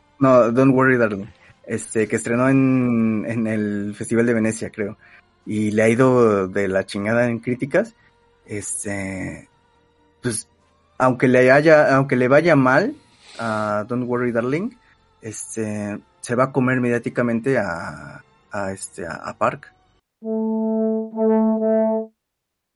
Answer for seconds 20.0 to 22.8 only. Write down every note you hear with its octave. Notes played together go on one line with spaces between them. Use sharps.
A3
A3
A3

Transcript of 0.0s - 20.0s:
No, Don't Worry Darling. Este, que estrenó en, en el Festival de Venecia, creo. Y le ha ido de la chingada en críticas. Este, pues, aunque le haya, aunque le vaya mal a Don't Worry Darling, este, se va a comer mediáticamente a, a este, a, a Park.